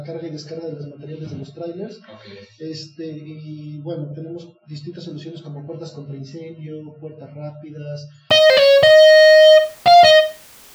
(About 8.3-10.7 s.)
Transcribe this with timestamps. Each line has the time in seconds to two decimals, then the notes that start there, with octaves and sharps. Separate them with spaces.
8.31 D#5
8.50 C5
8.57 C#5
8.83 D#5
9.86 F5
10.04 D#5